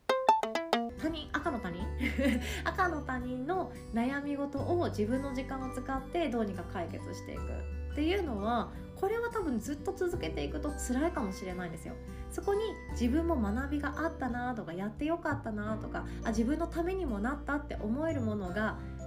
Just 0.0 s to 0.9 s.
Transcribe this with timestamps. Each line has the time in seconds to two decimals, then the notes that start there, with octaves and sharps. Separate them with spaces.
0.09 C5
0.29 A5
0.43 A3
0.55 E4
0.73 A#3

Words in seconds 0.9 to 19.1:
他人赤の他人？赤の他人の悩み事を自分の時間を使ってどうにか解決していく。っていうのはこれは多分ずっと続けていくと辛いかもしれないんですよ。そこに自分も学びがあったなとかやってよかったなとかあ自分のためにもなったって思えるものが